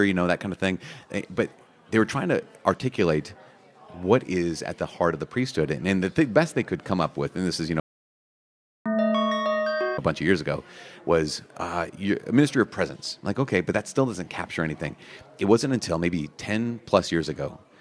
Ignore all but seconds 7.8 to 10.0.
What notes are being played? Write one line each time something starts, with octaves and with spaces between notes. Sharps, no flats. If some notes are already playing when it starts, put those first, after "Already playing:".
A3
D#5
C#6
A#6
D#5
G6
F#4